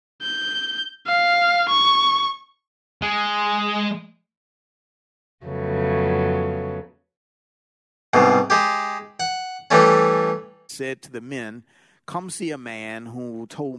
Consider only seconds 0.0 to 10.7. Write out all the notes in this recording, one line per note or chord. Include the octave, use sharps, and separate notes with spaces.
G6
F5
C#6
G#3 G#4
F2 C#3 F#3 A3 B3
C2 G#2 B2
G#3 G4
F#5
E3 G3 A3 C#4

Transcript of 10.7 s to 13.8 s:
said to the men, Come see a man who told